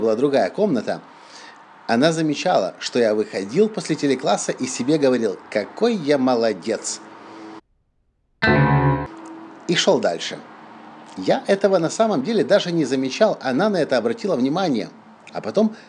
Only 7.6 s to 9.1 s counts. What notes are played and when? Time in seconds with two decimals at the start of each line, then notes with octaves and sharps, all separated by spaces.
8.43 D2 A3 E7
8.55 C#3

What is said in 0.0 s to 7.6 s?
была другая комната, она замечала, что я выходил после телекласса и себе говорил, какой я молодец,